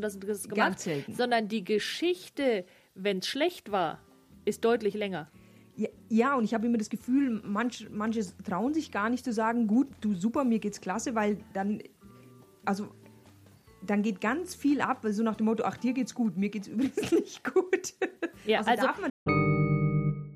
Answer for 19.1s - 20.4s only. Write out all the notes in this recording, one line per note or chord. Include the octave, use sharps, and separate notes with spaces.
G#1 D3 D#3 G3 D#6 C#7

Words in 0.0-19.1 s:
das und das gemacht. Ganz selten. Sondern die Geschichte, wenn es schlecht war, ist deutlich länger. Ja, ja, und ich habe immer das Gefühl, manch, manche trauen sich gar nicht zu sagen, gut, du super, mir geht's klasse, weil dann, also dann geht ganz viel ab, so nach dem Motto, ach, dir geht's gut, mir geht's übrigens nicht gut. Ja, also, also, darf man